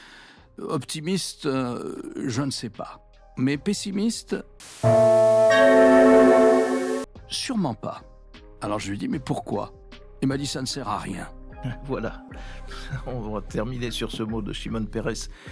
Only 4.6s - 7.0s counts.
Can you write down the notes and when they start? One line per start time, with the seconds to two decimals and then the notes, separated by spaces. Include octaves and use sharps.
4.84 A#2 A3
5.50 C4 F#4 A4 C#5 G6 A#6